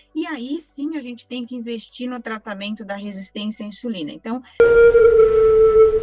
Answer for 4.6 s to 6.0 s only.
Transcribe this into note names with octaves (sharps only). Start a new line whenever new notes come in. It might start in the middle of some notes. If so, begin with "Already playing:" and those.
Already playing: A#4
A#4
A4
A4
A4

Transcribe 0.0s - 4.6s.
e aí sim a gente tem que investir no tratamento da resistência à insulina. Então,